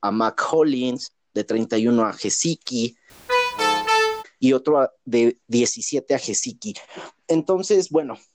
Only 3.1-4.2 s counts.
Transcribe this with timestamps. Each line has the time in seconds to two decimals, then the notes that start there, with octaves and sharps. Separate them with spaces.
3.30 B4
3.57 G#2 F3 A4
3.87 A4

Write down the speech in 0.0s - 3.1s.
a Mac Hollins, de 31 a Gesicki